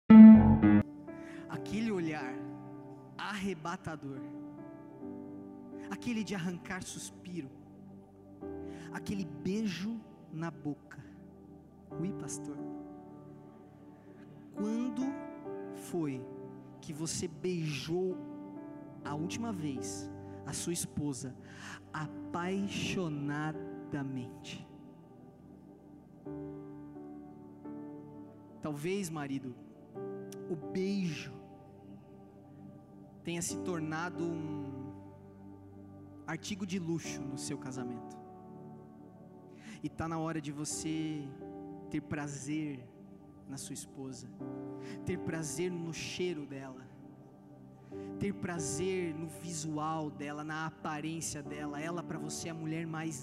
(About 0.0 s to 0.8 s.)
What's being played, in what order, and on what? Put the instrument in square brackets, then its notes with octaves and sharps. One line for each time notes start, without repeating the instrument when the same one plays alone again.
[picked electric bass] A3
F#1
G#2